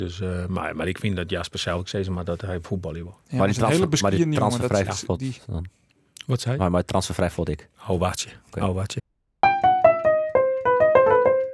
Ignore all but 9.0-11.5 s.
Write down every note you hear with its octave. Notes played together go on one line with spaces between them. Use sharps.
G5
F#5
E5
D#5
C5
B4
D#5
C5
A4
B4
C5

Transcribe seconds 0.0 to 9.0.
Dus, eh, maar, maar ik vind dat Jasper zelf zei, maar dat hij voetballen wil. Ja, maar die transfer, maar die transfervrij die-. Wat zei je? Maar, maar transfervrij vond ik. Oh. Oh, watje.